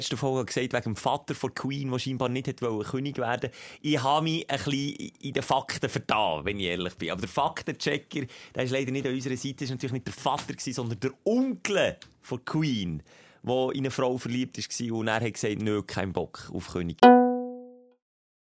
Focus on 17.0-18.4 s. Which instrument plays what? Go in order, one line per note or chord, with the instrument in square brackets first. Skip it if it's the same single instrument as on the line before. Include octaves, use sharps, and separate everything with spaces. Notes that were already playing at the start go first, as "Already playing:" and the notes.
[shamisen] B3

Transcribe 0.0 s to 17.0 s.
letzten Folge gesagt habe, wegen dem Vater von Queen, der scheinbar nicht wollen, König werden. Ich habe mich ein bisschen in den Fakten vertan, wenn ich ehrlich bin. Aber der Faktenchecker, der ist leider nicht an unserer Seite, war natürlich nicht der Vater, gewesen, sondern der Onkel von Queen, der in eine Frau verliebt war und er hat gesagt, nö, kein Bock auf König